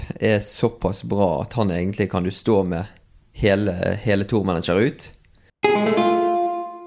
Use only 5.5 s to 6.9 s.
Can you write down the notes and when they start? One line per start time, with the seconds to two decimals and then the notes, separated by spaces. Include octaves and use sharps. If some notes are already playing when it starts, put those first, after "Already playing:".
5.64 G#4
5.75 G#3
5.86 A3
5.97 F4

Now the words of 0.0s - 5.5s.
er såpass bra at han egentlig kan du stå med hele, hele tourmanager ut.